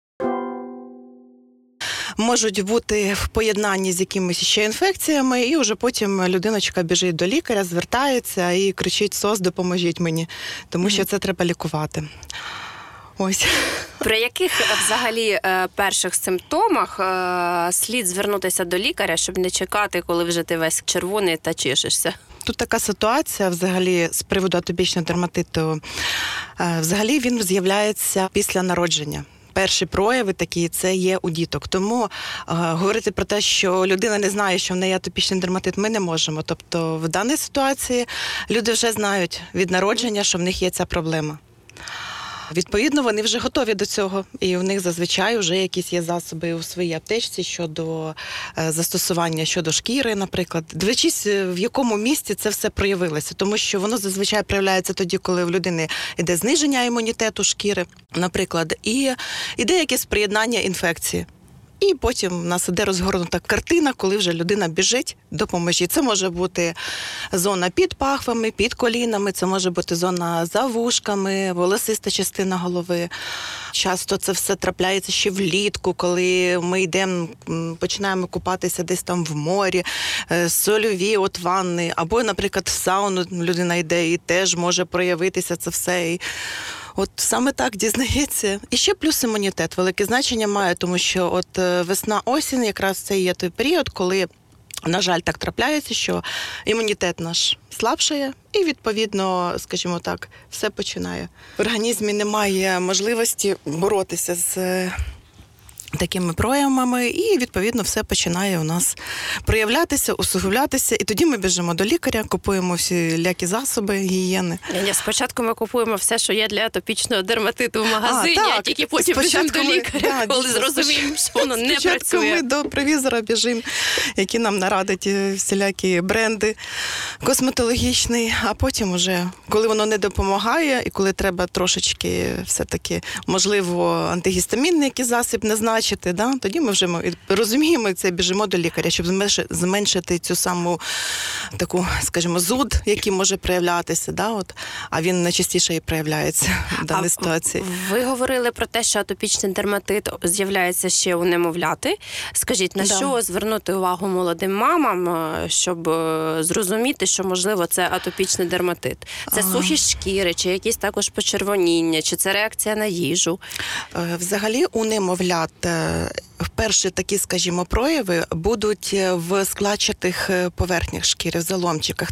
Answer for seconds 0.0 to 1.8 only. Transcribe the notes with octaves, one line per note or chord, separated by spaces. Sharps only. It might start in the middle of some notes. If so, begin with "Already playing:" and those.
B3 F4 G4 C5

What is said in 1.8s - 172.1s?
можуть бути в поєднанні з якимись ще інфекціями, і вже потім людиночка біжить до лікаря, звертається і кричить: Сос, допоможіть мені, тому що це треба лікувати. Ось. При яких взагалі е, перших симптомах е, слід звернутися до лікаря, щоб не чекати, коли вже ти весь червоний та чешешся? Тут така ситуація, взагалі, з приводу атопічного дерматиту, е, взагалі він з'являється після народження. Перші прояви такі це є у діток. Тому е, говорити про те, що людина не знає, що в неї атопічний дерматит, ми не можемо. Тобто, в даній ситуації люди вже знають від народження, що в них є ця проблема. Відповідно, вони вже готові до цього, і у них зазвичай вже якісь є засоби у своїй аптечці щодо е, застосування щодо шкіри, наприклад. Дивлячись, е, в якому місці це все проявилося, тому що воно зазвичай проявляється тоді, коли в людини йде зниження імунітету шкіри, наприклад, і іде якесь приєднання інфекції. І потім у нас іде розгорнута картина, коли вже людина біжить, допоможіть. Це може бути зона під пахвами, під колінами, це може бути зона за вушками, волосиста частина голови. Часто це все трапляється ще влітку, коли ми йдемо, починаємо купатися десь там в морі, е, сольові от ванни, або, наприклад, в сауну людина йде і теж може проявитися це все. От саме так дізнається. І ще плюс імунітет велике значення має, тому що от е, весна, осінь, якраз це є той період, коли. На жаль, так трапляється, що імунітет наш слабшає, і відповідно, скажімо так, все починає. В організмі немає можливості боротися з такими проявами, і відповідно все починає у нас проявлятися, усугублятися. І тоді ми біжимо до лікаря, купуємо всі лякі засоби, гігієни. Ні, спочатку ми купуємо все, що є для атопічного дерматиту в магазині, а, а тільки потім біжимо до лікаря, да, коли зрозуміємо, що воно не спочатку працює. Ми до провізора біжимо, які нам нарадять е, всілякі бренди косметологічні, а потім, уже, коли воно не допомагає, і коли треба трошечки все-таки можливо антигістамінний який засіб не знає бачити, да, тоді ми вже розуміємо це, біжимо до лікаря, щоб зменшити цю саму таку, скажімо, зуд, який може проявлятися. Да, от, А він найчастіше і проявляється в даній ситуації. Ви говорили про те, що атопічний дерматит з'являється ще у немовляти. Скажіть, на да. що звернути увагу молодим мамам, е, щоб е, зрозуміти, що можливо це атопічний дерматит? Це ага. сухі шкіри, чи якісь також почервоніння, чи це реакція на їжу? Е, взагалі, у немовлят Перші такі, скажімо, прояви будуть в складчатих поверхнях шкіри, в заломчиках.